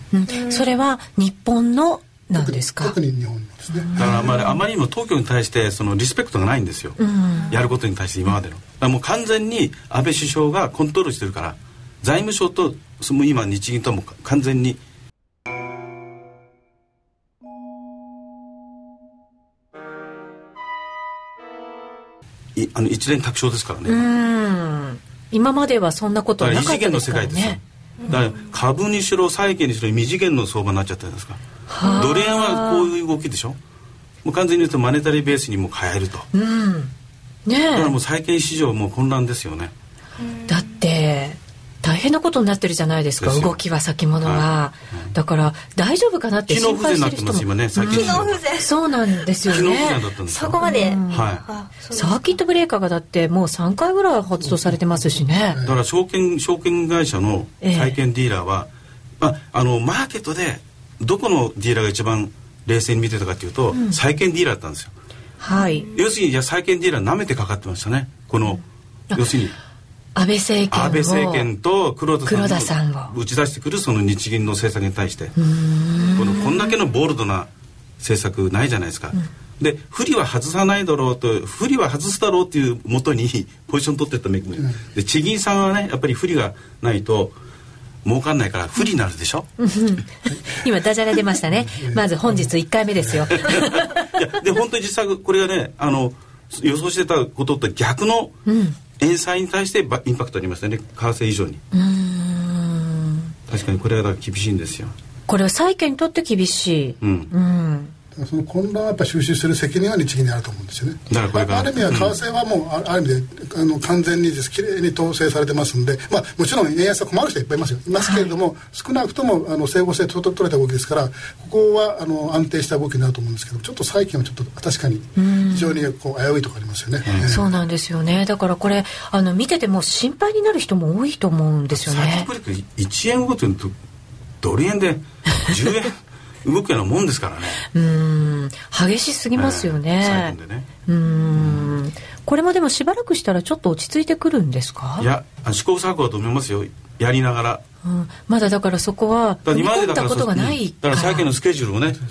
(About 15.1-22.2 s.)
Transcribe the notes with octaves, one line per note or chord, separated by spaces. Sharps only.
B2 F4 C#7 D7
B3 D#5 G#5
D#3 F#3 A#3 G4
D#5 B5
A#3 B3 E4 A4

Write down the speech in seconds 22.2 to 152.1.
いあの一連卓勝ですからね、うん。今まではそんなことだから異次元のはなかったです世界ですよ。からねだから株にしろ債券にしろ未次元の相場になっちゃったじゃないですか。ドル円はこういう動きでしょ？もう完全に言うとマネタリーベースにもう変えると。うん。ねだからもえう債券市場もう混乱ですよね。だって大変なことになってるじゃないですか動きは先物は、はだから大丈夫かなって心配してる人になってます今もね機能不全。そうなんですよ機能不全だねったんですよ。そこまで、はい。サーキットブレーカーがだってもう3回ぐらい発動されてますしね、だから証券証券会社の債券ディーラーは、まあ、あのマーケットでどこのディーラーが一番冷静に見てたかというと、債券ディーラーだったんですよ。はい。要するにじゃあ債券ディーラー舐めてかかってましたね。この、要するに安倍政権を安倍政権と黒田さんを。打ち出してくるその日銀の政策に対して。このこんだけのボールドな政策ないじゃないですか、で不利は外さないだろうと不利は外すだろうっていうもとにポジション取ってっためくで地銀さんはねやっぱり不利がないと儲かんないから不利になるでしょ、今ダジャレ出ましたね。まず本日1回目ですよ。いやで本当に実際これがねあの予想してたことと逆の円債に対してばインパクトありましたね。為替以上に。確かにこれは厳しいんですよ。これは債券にとって厳しい、うん。うんその混乱をやっぱ収集する責任は日銀にあると思うんですよね。だからこれからあある意味は為替はもう、あある意味であの完全にです。きれいに統制されてますんで、まあ、もちろん円安は困る人はいっぱいいますよ。いますけれども、少なくともあの整合性とと取れた動きですからここはあの安定した動きになると思うんですけどちょっと最近はちょっと確かに非常にこう危ういところありますよね。ええ。そうなんですよね。だからこれあの見てても心配になる人も多いと思うんですよね。トブレーク1円ごとにと ドル円で10円 動くようなもんですからね。うん。激しすぎますよええ。ね最近でね。うん。これもでもしばらくしたらちょっと落ち着いてくるんですか？いやあ試行錯誤だと思いますよ。やりながら。うん、まだだからそこは踏み込んだことがないうんだから債券のスケジュールをね